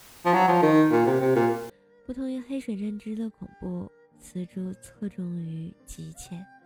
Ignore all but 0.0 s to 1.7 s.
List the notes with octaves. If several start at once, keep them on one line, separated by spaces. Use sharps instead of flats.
F3
F#3
F3
D#3
A#2
C3
C3
A#2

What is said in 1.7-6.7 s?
不同于黑水认知的恐怖，此处侧重于急切